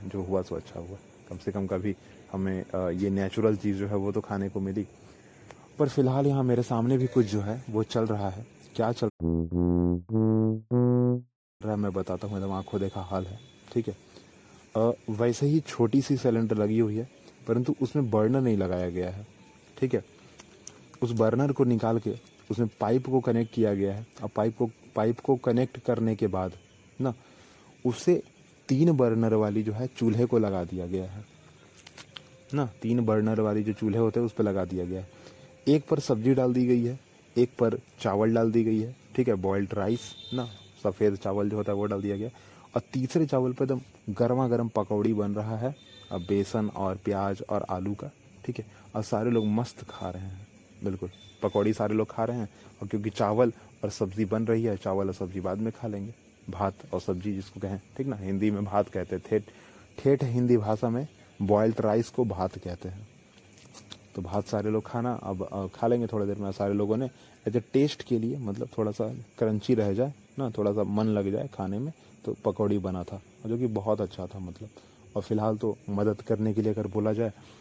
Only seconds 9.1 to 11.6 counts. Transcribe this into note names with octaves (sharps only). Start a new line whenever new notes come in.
E2
F2
A2
B2